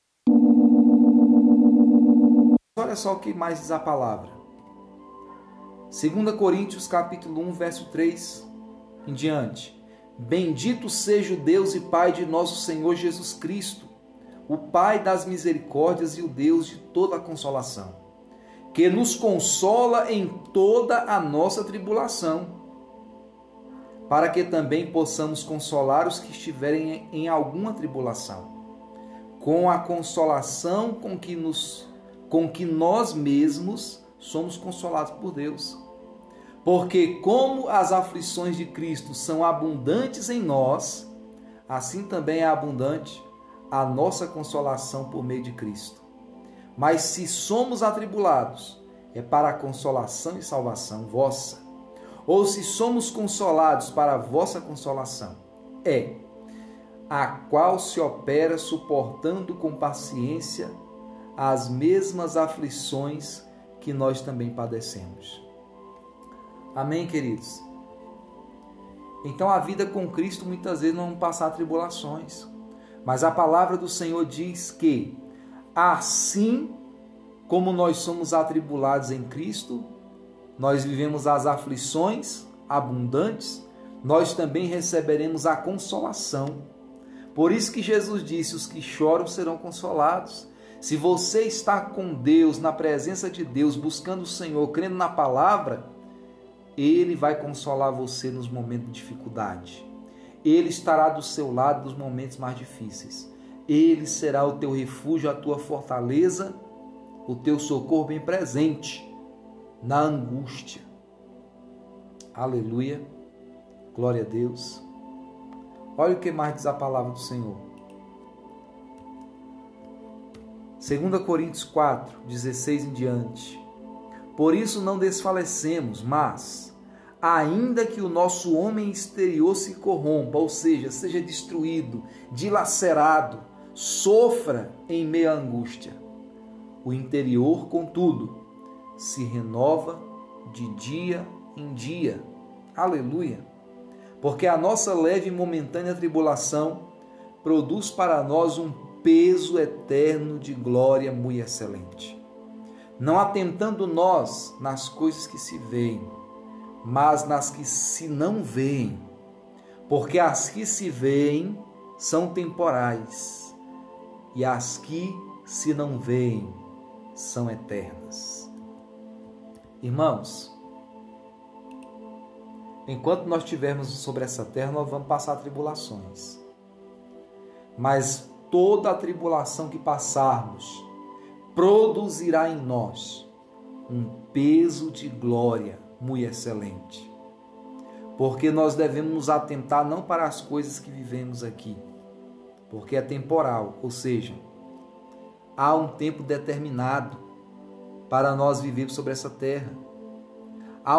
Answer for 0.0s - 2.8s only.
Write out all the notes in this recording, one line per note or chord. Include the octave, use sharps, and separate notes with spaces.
A#3 B3 D4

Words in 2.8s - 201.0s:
olha só o que mais diz a palavra. 2 Coríntios capítulo 1, verso 3 em diante. Bendito seja o Deus e Pai de nosso Senhor Jesus Cristo, o Pai das misericórdias e o Deus de toda a consolação que nos consola em toda a nossa tribulação, para que também possamos consolar os que estiverem em alguma tribulação, com a consolação com que nos com que nós mesmos somos consolados por Deus. Porque como as aflições de Cristo são abundantes em nós, assim também é abundante a nossa consolação por meio de Cristo. Mas se somos atribulados, é para a consolação e salvação vossa. Ou se somos consolados para a vossa consolação, é a qual se opera suportando com paciência as mesmas aflições que nós também padecemos. Amém, queridos? Então a vida com Cristo muitas vezes não passar tribulações. Mas a palavra do Senhor diz que assim como nós somos atribulados em Cristo, nós vivemos as aflições abundantes, nós também receberemos a consolação. Por isso que Jesus disse: os que choram serão consolados. Se você está com Deus, na presença de Deus, buscando o Senhor, crendo na palavra, Ele vai consolar você nos momentos de dificuldade. Ele estará do seu lado nos momentos mais difíceis. Ele será o teu refúgio, a tua fortaleza, o teu socorro bem presente na angústia. Aleluia. Glória a Deus. Olha o que mais diz a palavra do Senhor. 2 Coríntios 4, 16 em diante. Por isso não desfalecemos, mas, ainda que o nosso homem exterior se corrompa, ou seja, seja destruído, dilacerado, sofra em meio à angústia, o interior, contudo, se renova de dia em dia. Aleluia! Porque a nossa leve e momentânea tribulação produz para nós um peso eterno de glória muito excelente. Não atentando nós nas coisas que se veem, mas nas que se não veem. Porque as que se veem são temporais, e as que se não veem são eternas. Irmãos, enquanto nós estivermos sobre essa terra, nós vamos passar tribulações. Mas toda a tribulação que passarmos produzirá em nós um peso de glória muito excelente. Porque nós devemos nos atentar não para as coisas que vivemos aqui, porque é temporal, ou seja, há um tempo determinado para nós vivermos sobre essa terra. Há